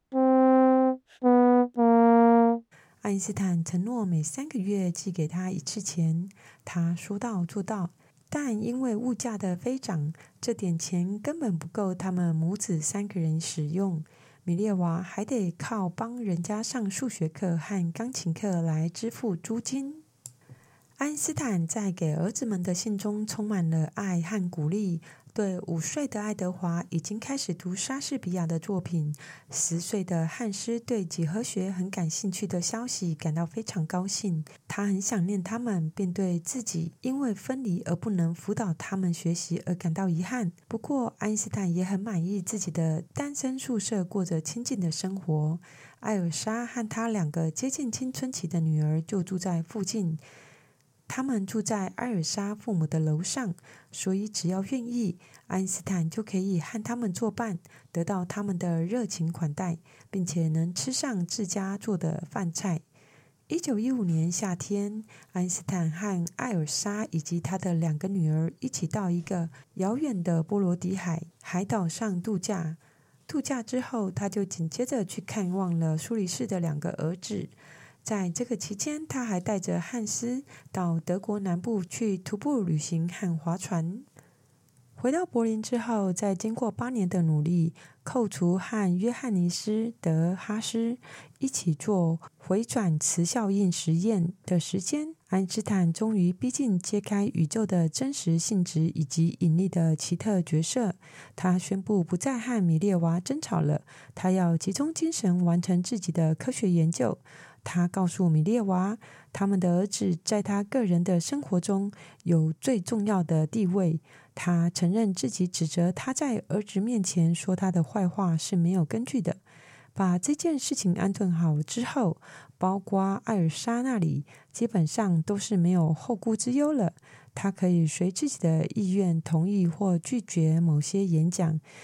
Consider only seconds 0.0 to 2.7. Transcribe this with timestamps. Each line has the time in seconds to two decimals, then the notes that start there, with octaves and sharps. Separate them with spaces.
0.15 C4
1.24 B3
1.78 A#3